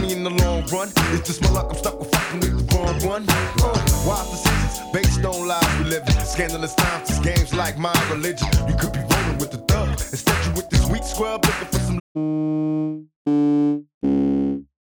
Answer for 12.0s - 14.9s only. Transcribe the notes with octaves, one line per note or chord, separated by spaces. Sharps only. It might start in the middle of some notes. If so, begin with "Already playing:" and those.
D#3
D3
C#2